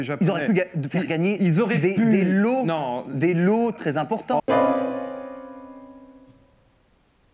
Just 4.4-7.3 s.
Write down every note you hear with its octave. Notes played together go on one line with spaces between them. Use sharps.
C4 C#4 B4 D5 D#5 F5